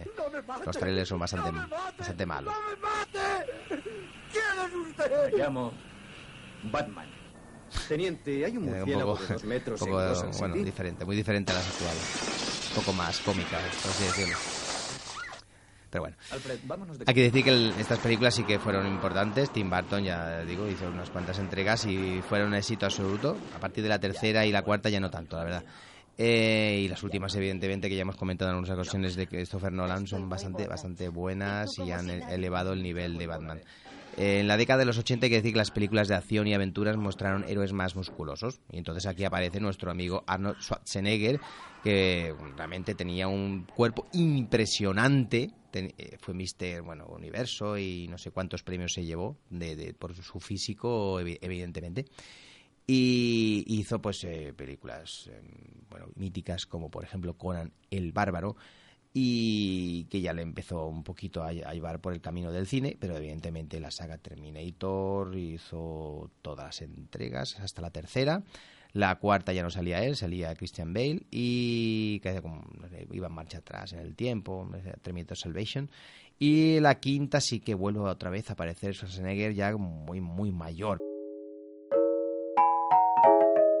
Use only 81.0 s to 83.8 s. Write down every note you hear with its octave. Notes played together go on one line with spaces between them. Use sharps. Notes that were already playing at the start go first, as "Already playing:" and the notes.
Already playing: D#4 G#4 C#5
E4 A#4 C#5
G#5 B5
F#5 A#5
A#5
E4 G#4 C#5 E5 G#5
E5
D#5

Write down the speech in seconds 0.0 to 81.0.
me Los trailers son bastante, no me bastante malos. ¿Quién es usted? Me llamo Batman. Teniente, hay un Eh, un poco, de dos metros poco, en bueno, diferente, muy diferente a las actuales. Un poco más cómica, por así decirlo. Pero bueno. Alfred, vámonos de Hay que decir que el- estas películas sí que fueron importantes. Tim Burton, ya digo, hizo unas cuantas entregas y fueron un éxito absoluto. A partir de la tercera y la cuarta ya no tanto, la verdad. Eh, y las últimas, evidentemente, que ya hemos comentado en algunas ocasiones de Christopher Nolan, son bastante, bastante buenas y han e- elevado el nivel de Batman. Eh, en la década de los 80 hay que decir que las películas de acción y aventuras mostraron héroes más musculosos. Y entonces aquí aparece nuestro amigo Arnold Schwarzenegger, que realmente tenía un cuerpo impresionante. Ten- eh, fue Mister bueno, Universo y no sé cuántos premios se llevó de, de- por su físico, evi- evidentemente. Y hizo pues eh, películas eh, bueno, míticas como por ejemplo Conan el Bárbaro y que ya le empezó un poquito a, llevar por el camino del cine, pero evidentemente la saga Terminator hizo todas las entregas hasta la tercera. La cuarta ya no salía él, salía Christian Bale y que iba en marcha atrás en el tiempo, Terminator Salvation. Y la quinta sí que vuelve otra vez a aparecer Schwarzenegger ya muy muy mayor,